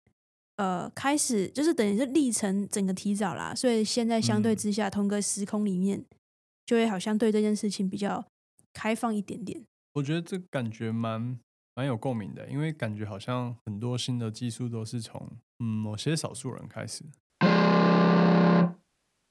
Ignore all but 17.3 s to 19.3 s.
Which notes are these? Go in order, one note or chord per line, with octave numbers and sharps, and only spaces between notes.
F3 G#3